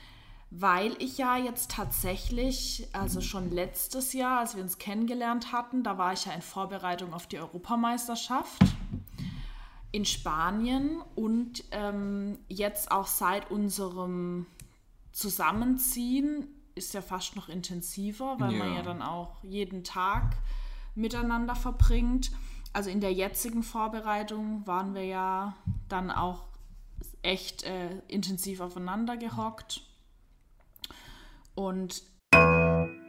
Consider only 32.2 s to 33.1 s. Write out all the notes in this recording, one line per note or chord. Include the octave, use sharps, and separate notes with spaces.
E2 D#7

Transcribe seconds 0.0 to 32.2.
weil ich ja jetzt tatsächlich, also schon letztes Jahr, als wir uns kennengelernt hatten, da war ich ja in Vorbereitung auf die Europameisterschaft in Spanien und ähm, jetzt auch seit unserem Zusammenziehen ist ja fast noch intensiver, weil ja. man ja dann auch jeden Tag miteinander verbringt also in der jetzigen Vorbereitung waren wir ja dann auch echt äh, intensiv aufeinander gehockt. Und